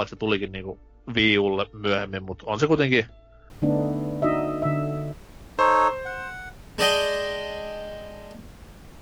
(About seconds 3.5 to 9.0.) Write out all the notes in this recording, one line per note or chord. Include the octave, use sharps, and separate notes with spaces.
D3 A3 B3 D4 D#4
D4 D#4 F#4 D#5 E5
D3 E5
D#4 A4 C5 C#5
F#5
G#3 D4 D5 D#5 G5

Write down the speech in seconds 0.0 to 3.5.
vaikka se tulikin niinku viulle myöhemmin, mutta on se kuitenkin